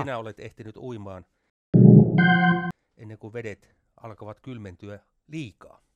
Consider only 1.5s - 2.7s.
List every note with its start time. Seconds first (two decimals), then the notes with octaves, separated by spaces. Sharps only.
1.74 B2 D3 D#3 F3 F#3 G#3
2.18 F3 F#5 C6 G6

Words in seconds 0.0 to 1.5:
sinä olet ehtinyt uimaan